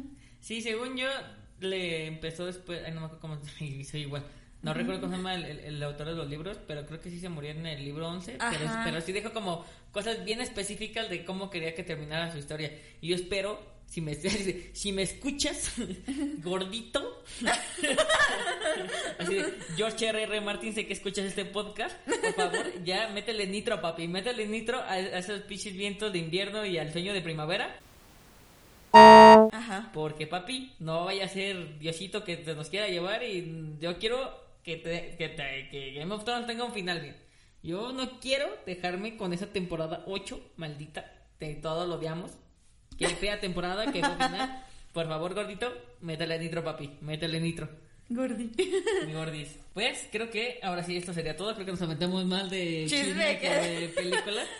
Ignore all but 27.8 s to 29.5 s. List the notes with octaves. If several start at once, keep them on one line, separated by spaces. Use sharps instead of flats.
A3 A#5